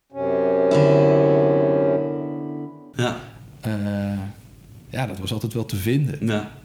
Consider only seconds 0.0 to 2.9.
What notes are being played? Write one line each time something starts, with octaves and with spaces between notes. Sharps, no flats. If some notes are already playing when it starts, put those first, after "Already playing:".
F#2 C3 C#4
D3 B3 E4